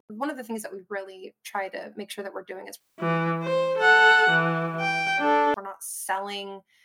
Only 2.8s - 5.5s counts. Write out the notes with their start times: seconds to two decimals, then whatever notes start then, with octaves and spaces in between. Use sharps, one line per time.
3.00 E3
3.44 C5
3.78 A4 F#5
4.30 E3
4.80 G5
5.19 D4 A4